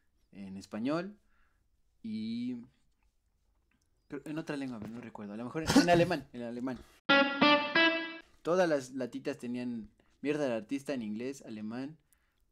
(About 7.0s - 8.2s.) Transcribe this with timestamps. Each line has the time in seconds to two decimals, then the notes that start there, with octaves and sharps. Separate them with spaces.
7.10 C#4
7.43 D4
7.76 E4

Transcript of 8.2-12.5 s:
Todas las latitas tenían mierda del artista en inglés, alemán,